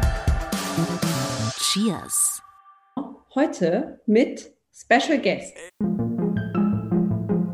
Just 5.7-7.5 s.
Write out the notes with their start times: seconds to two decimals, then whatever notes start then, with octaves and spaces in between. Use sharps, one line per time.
5.81 F3 G#3
5.99 A#2
6.18 F3 G#3
6.36 A2 G6
6.54 F3 G#3 E6
6.73 A2
6.92 F3 G#3
7.11 A2
7.29 F3 G#3